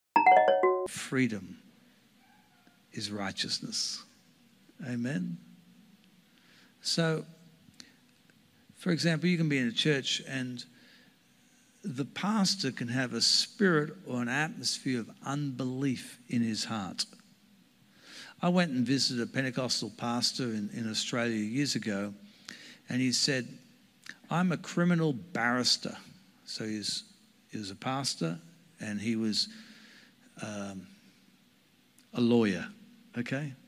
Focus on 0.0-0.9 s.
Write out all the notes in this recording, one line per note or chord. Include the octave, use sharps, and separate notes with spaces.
D#4 A#5
F#5
C#5 D#5
C#5
F#4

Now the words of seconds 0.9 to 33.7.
freedom is righteousness. Amen. So, for example, you can be in a church and the pastor can have a spirit or an atmosphere of unbelief in his heart. I went and visited a Pentecostal pastor in, in Australia years ago, and he said, I'm a criminal barrister. So he's, he was a pastor and he was um, a lawyer, okay?